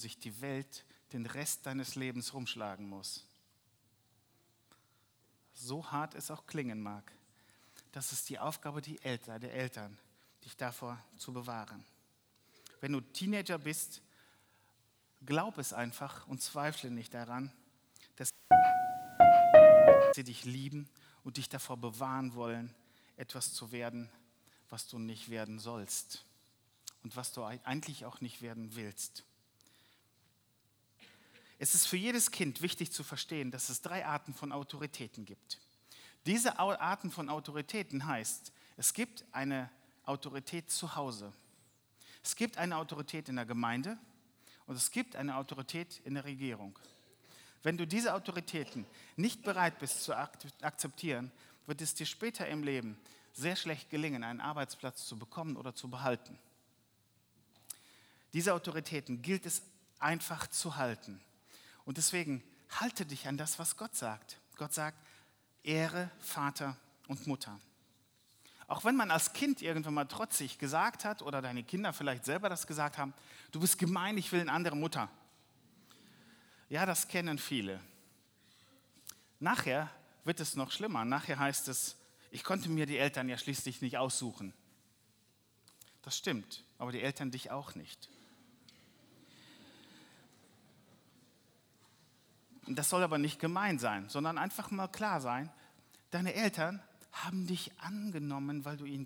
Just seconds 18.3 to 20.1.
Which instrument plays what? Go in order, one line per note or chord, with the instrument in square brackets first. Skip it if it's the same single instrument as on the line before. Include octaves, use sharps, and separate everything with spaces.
[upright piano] F#5
F5
D#5
C#5